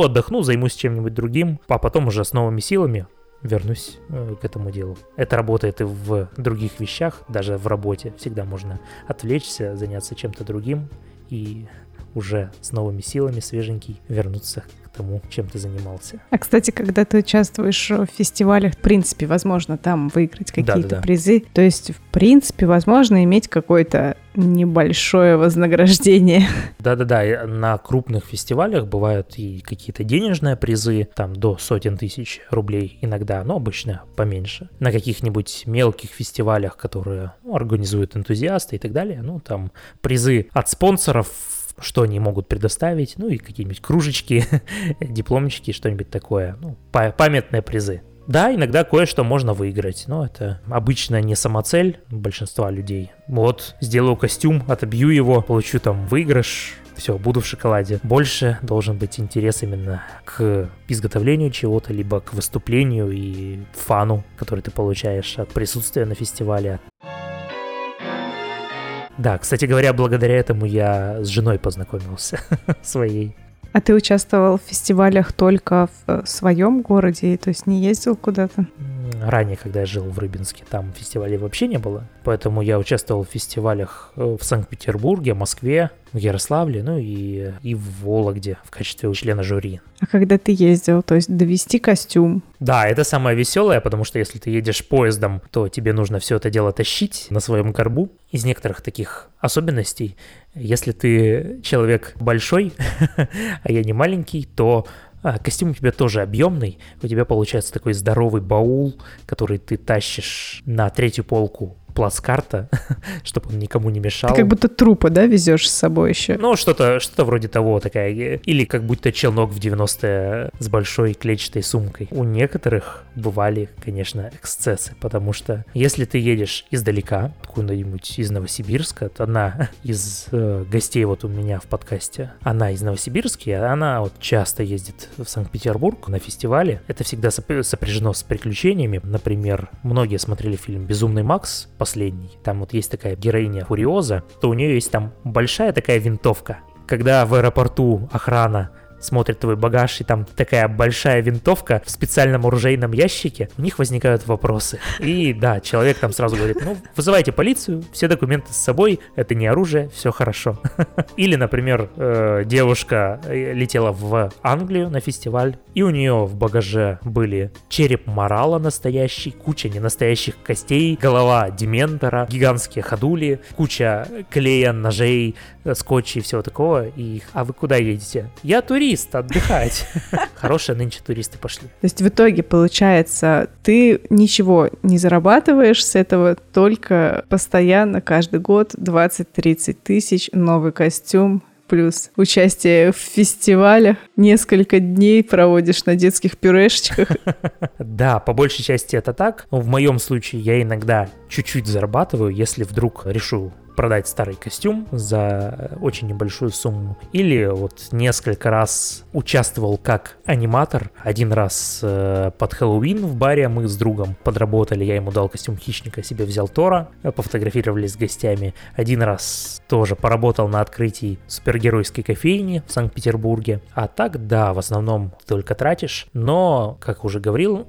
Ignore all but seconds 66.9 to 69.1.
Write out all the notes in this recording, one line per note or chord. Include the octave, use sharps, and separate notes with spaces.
F#2 D#3 C#5 F5 A5
C4 D#4 G4 B4 D5
A#2 E3 G3 B3 C4 C#5 A#5 A6
F#4 G#4 F5
C3 A#3 C#4 D#5 F#5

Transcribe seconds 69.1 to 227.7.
Да, кстати говоря, благодаря этому я с женой познакомился своей. А ты участвовал в фестивалях только в э, своем городе, то есть не ездил куда-то? Ранее, когда я жил в Рыбинске, там фестивалей вообще не было, поэтому я участвовал в фестивалях э, в Санкт-Петербурге, Москве, в Ярославле, ну и, и в Вологде в качестве члена жюри. А когда ты ездил, то есть довести костюм? Да, это самое веселое, потому что если ты едешь поездом, то тебе нужно все это дело тащить на своем горбу. Из некоторых таких особенностей, если ты человек большой, а я не маленький, то а, костюм у тебя тоже объемный, у тебя получается такой здоровый баул, который ты тащишь на третью полку плацкарта, чтобы он никому не мешал. Ты как будто трупа, да, везешь с собой еще? Ну, что-то что вроде того, такая. Или как будто челнок в 90-е с большой клетчатой сумкой. У некоторых бывали, конечно, эксцессы, потому что если ты едешь издалека, откуда-нибудь из Новосибирска, то она из э, гостей вот у меня в подкасте, она из Новосибирска, она вот часто ездит в Санкт-Петербург на фестивале. Это всегда сопряжено с приключениями. Например, многие смотрели фильм «Безумный Макс», по последний, там вот есть такая героиня Фуриоза, то у нее есть там большая такая винтовка. Когда в аэропорту охрана смотрят твой багаж, и там такая большая винтовка в специальном оружейном ящике, у них возникают вопросы. И да, человек там сразу говорит, ну, вызывайте полицию, все документы с собой, это не оружие, все хорошо. Или, например, э, девушка э, летела в Англию на фестиваль, и у нее в багаже были череп морала настоящий, куча ненастоящих костей, голова дементора, гигантские ходули, куча клея, ножей, э, скотча и всего такого. И а вы куда едете? Я турист, отдыхать. Хорошие нынче туристы пошли. То есть в итоге получается, ты ничего не зарабатываешь с этого, только постоянно каждый год 20-30 тысяч, новый костюм, плюс участие в фестивалях, несколько дней проводишь на детских пюрешечках. Да, по большей части это так. В моем случае я иногда чуть-чуть зарабатываю, если вдруг решу продать старый костюм за очень небольшую сумму. Или вот несколько раз участвовал как аниматор. Один раз э, под Хэллоуин в баре мы с другом подработали. Я ему дал костюм хищника, себе взял Тора, э, пофотографировались с гостями. Один раз тоже поработал на открытии супергеройской кофейни в Санкт-Петербурге. А так, да, в основном только тратишь. Но, как уже говорил,